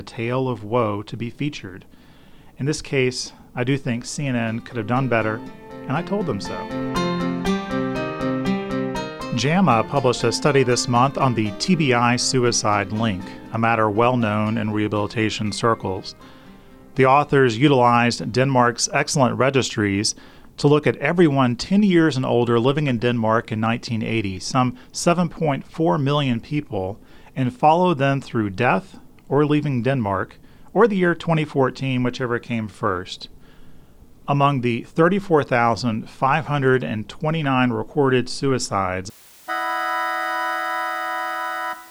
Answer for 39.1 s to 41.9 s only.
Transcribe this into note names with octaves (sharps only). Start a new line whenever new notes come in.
E4 D#5 F#5 B5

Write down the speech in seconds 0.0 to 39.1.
tale of woe to be featured. In this case, I do think CNN could have done better, and I told them so. JAMA published a study this month on the TBI suicide link, a matter well known in rehabilitation circles. The authors utilized Denmark's excellent registries to look at everyone 10 years and older living in Denmark in 1980, some 7.4 million people, and follow them through death or leaving Denmark or the year 2014, whichever came first. Among the 34,529 recorded suicides